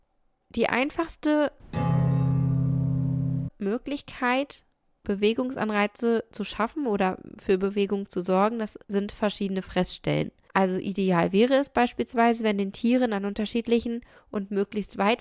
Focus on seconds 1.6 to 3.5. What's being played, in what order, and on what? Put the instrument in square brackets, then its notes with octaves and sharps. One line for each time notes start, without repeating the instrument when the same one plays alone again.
[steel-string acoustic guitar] E2 C3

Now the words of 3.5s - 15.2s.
Möglichkeit, Bewegungsanreize zu schaffen oder für Bewegung zu sorgen, das sind verschiedene Fressstellen. Also ideal wäre es beispielsweise, wenn den Tieren an unterschiedlichen und möglichst weit